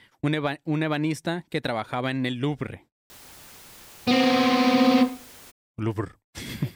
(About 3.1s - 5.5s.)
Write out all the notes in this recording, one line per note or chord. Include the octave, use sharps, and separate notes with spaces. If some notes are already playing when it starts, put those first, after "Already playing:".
B3 C4